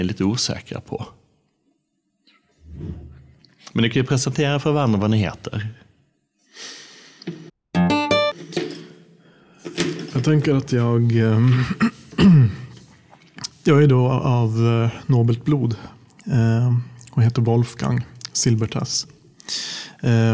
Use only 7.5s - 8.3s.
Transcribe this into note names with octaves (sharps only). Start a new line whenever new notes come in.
F2
D4
D5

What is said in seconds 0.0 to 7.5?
lite osäkra på. Men ni kan ju presentera för varandra vad ni heter.